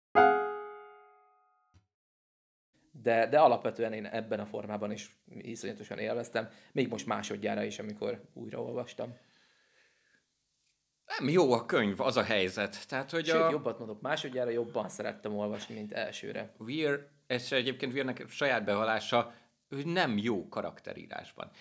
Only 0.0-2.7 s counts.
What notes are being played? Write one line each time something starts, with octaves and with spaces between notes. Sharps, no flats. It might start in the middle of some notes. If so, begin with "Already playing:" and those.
G#4 F5 F#5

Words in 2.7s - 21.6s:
de, de alapvetően én ebben a formában is iszonyatosan élveztem, még most másodjára is, amikor újraolvastam. Nem jó a könyv, az a helyzet. Tehát, hogy Sőt, a... jobbat mondok, másodjára jobban szerettem olvasni, mint elsőre. Weir, ez egyébként Weirnek saját bevallása, ő nem jó karakterírásban.